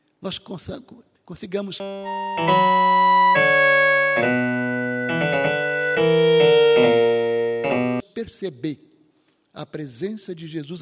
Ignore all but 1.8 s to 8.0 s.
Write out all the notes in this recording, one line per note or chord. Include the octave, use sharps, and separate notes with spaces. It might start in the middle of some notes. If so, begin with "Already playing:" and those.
Already playing: G3
A#5
E3
F#3 B5
D3 C#5
A#2
B2 B4
E3
D3
C#3
D3
E3 A#4
D3
B2
A#2
C#3
B2 G4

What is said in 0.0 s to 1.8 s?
nós consigamos